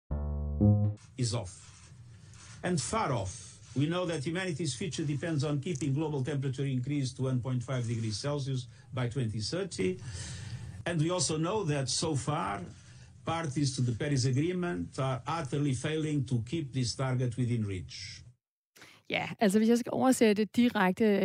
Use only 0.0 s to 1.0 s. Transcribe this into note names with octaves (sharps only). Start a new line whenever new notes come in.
D2
G#2